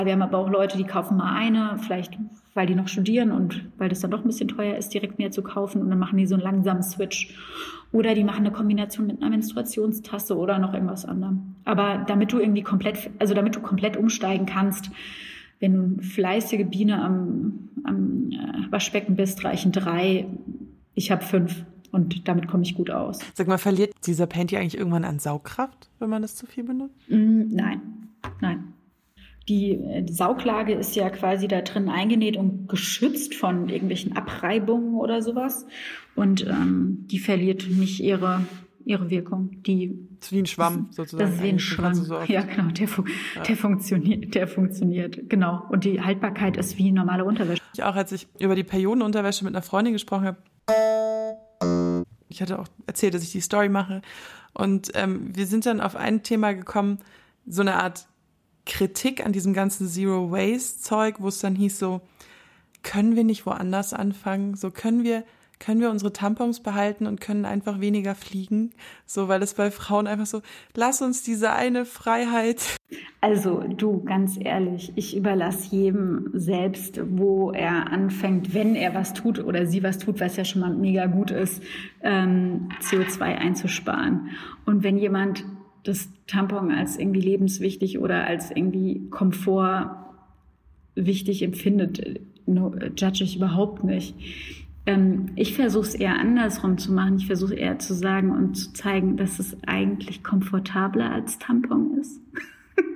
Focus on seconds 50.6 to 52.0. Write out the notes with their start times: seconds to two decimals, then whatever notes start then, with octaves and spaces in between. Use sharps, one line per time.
50.68 A3
51.62 F2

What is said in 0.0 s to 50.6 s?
Wir haben aber auch Leute, die kaufen mal eine, vielleicht weil die noch studieren und weil das dann doch ein bisschen teuer ist, direkt mehr zu kaufen und dann machen die so einen langsamen Switch. Oder die machen eine Kombination mit einer Menstruationstasse oder noch irgendwas anderem. Aber damit du irgendwie komplett, also damit du komplett umsteigen kannst, wenn du eine fleißige Biene am, am äh, Waschbecken bist, reichen drei. Ich habe fünf und damit komme ich gut aus. Sag mal, verliert dieser Panty eigentlich irgendwann an Saugkraft, wenn man das zu viel benutzt? Mm, nein, nein. Die, äh, die Sauglage ist ja quasi da drin eingenäht und geschützt von irgendwelchen Abreibungen oder sowas. Und ähm, die verliert nicht ihre, ihre Wirkung. Die das ist wie ein Schwamm sozusagen. Das ist wie ein Schwamm. So ja, genau. Der, fu ja. der funktioniert, der funktioniert. Genau. Und die Haltbarkeit ist wie normale Unterwäsche. Ich auch, als ich über die Periodenunterwäsche mit einer Freundin gesprochen habe,